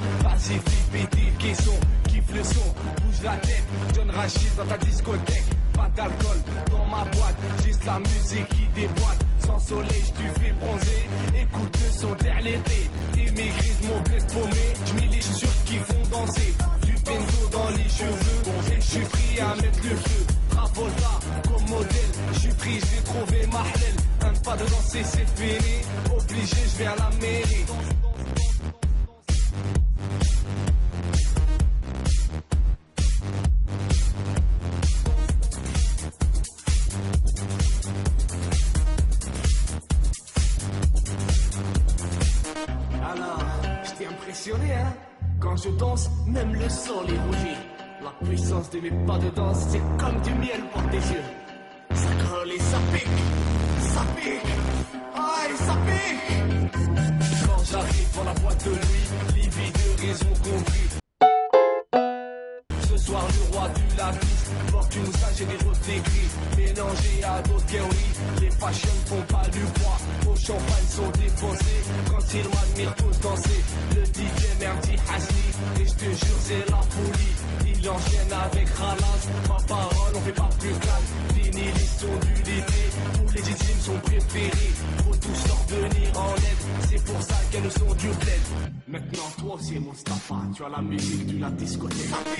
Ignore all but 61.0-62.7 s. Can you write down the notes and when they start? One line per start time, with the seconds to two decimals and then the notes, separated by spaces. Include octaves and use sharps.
61.21 A4 F#5
61.53 E4 F4 G#4 A4 C5
61.93 B3 E5